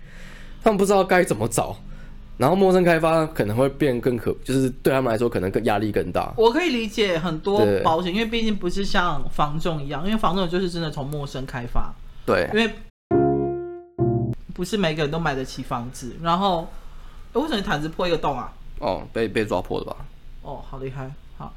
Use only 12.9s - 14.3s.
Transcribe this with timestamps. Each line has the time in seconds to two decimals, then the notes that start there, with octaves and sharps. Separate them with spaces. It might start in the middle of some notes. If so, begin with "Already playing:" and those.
13.11 C#2 C#3 F4
13.98 C2 A#2 F4